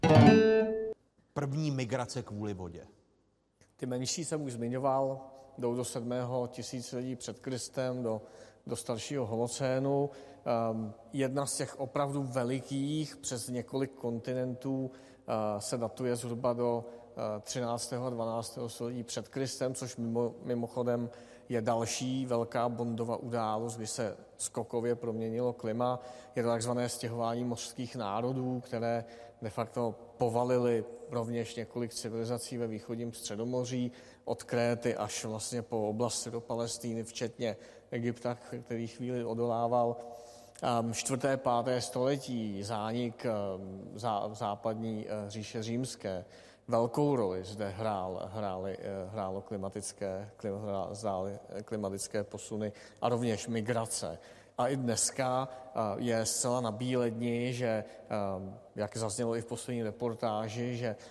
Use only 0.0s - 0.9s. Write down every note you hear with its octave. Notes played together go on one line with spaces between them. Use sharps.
E3
D#3
A#2
D3
A3